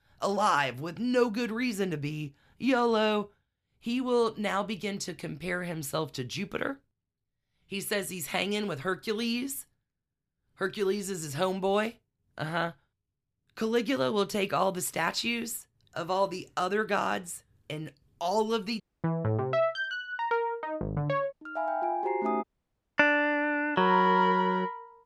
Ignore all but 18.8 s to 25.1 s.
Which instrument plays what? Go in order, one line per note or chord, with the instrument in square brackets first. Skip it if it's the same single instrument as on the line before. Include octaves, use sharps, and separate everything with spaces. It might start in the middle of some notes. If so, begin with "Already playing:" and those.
[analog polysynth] E3
A2
C3
E5
G6
F#6
A#5
A#4
D#4
G#1
D3
C#5
[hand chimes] D#4 F6
E5 F5 G#5 A#5 B5
G5
F4 G#5 D7
F#4 G4 C5 A#5 C7
A3 C#4 D#4 E5 G#5 D#6
[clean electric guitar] D4
[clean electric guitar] F#3 [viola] A#4 B5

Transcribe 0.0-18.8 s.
alive with no good reason to be, YOLO, he will now begin to compare himself to Jupiter. He says he's hanging with Hercules. Hercules is his homeboy. Uh huh. Caligula will take all the statues of all the other gods in all of the